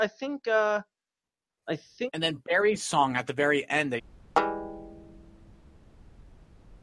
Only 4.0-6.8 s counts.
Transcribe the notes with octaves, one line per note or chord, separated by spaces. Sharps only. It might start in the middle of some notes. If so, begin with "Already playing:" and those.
E3 G3 G#3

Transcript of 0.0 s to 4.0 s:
I think uh, I think and then barry's song at the very end that